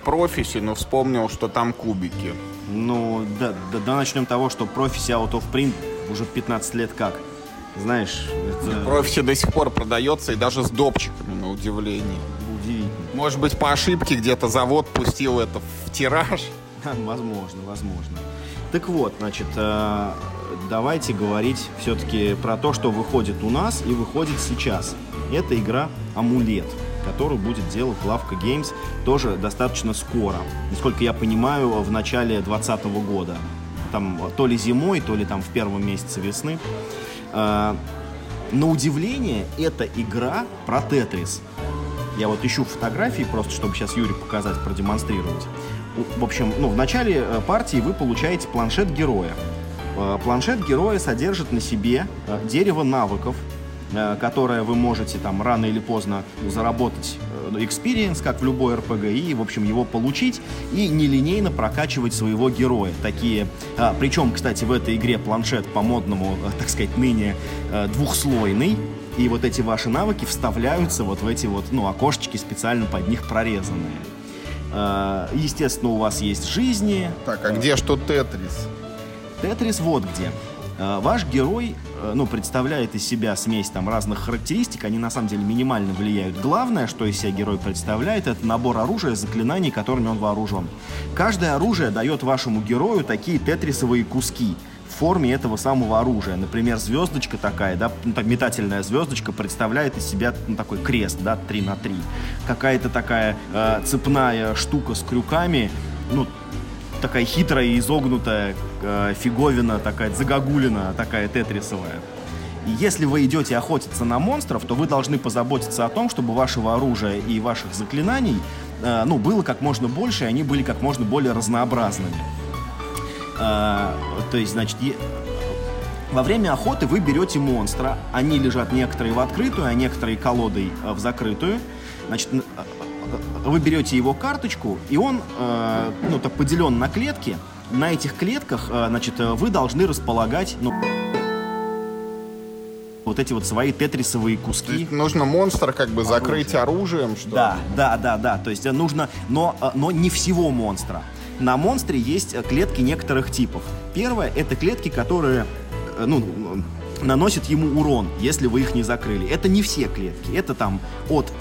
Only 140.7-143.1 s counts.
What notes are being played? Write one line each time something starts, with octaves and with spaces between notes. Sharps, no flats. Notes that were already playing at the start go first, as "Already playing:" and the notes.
Already playing: A2 F#3 A3
B4
A4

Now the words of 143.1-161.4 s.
вот эти вот свои тетрисовые куски. нужно монстр как бы закрыть оружием, что Да, да, да, да. То есть э, нужно, но, но не всего монстра. На монстре есть э, клетки некоторых типов. Первое это клетки, которые, э, ну, наносят ему урон, если вы их не закрыли. Это не все клетки. Это там от